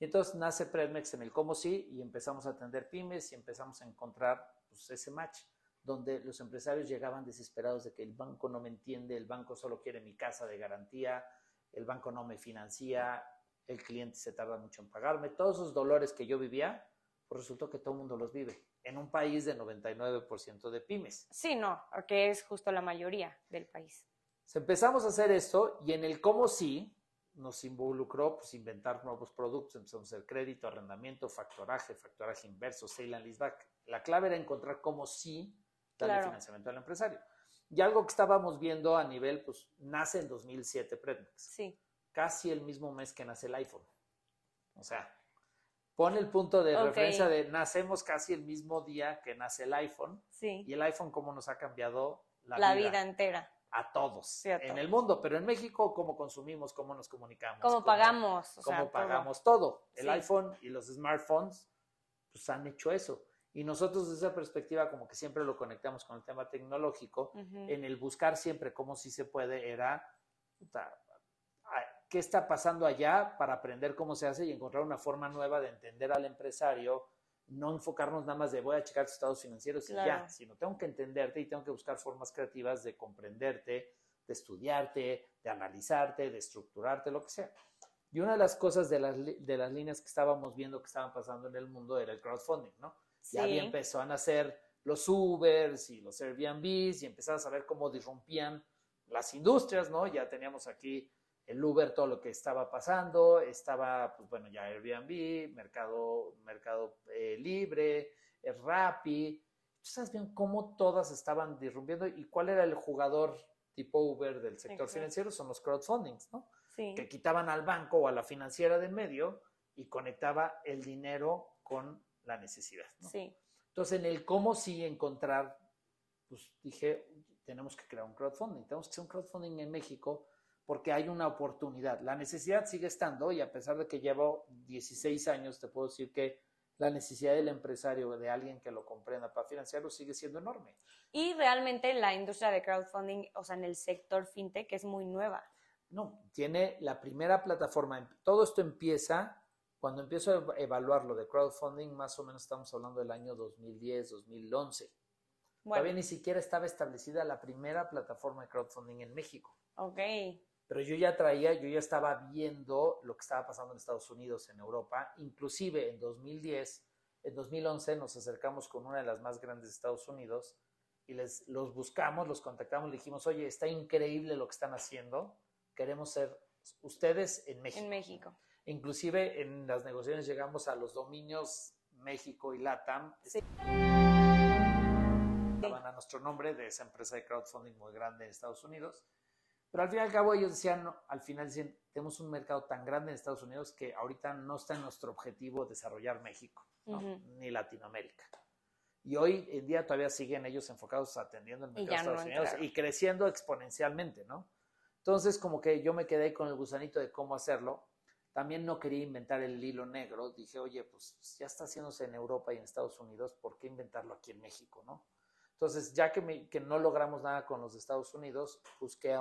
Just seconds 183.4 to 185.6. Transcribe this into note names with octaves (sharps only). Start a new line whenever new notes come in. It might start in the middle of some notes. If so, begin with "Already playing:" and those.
C2 C3 F3 G4
C2 A#2 G#3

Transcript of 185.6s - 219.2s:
estaban a nuestro nombre de esa empresa de crowdfunding muy grande en Estados Unidos. Pero al fin y al cabo ellos decían, no, al final decían, tenemos un mercado tan grande en Estados Unidos que ahorita no está en nuestro objetivo desarrollar México, ni Latinoamérica. Y hoy en día todavía siguen ellos enfocados atendiendo el mercado de Estados no Unidos entraron. y creciendo exponencialmente, ¿no? Entonces, como que yo me quedé con el gusanito de cómo hacerlo. También no quería inventar el hilo negro. Dije, oye, pues ya está haciéndose en Europa y en Estados Unidos, ¿por qué inventarlo aquí en México, no? Entonces, ya que, me- que no logramos nada con los de Estados Unidos, busqué a